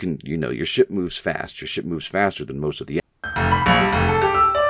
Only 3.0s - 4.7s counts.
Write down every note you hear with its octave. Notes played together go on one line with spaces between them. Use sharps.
G6
F1
B5
A#1
G3
F1
A4
G4
E6
D5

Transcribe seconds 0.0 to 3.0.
can you know your ship moves fast your ship moves faster than most of the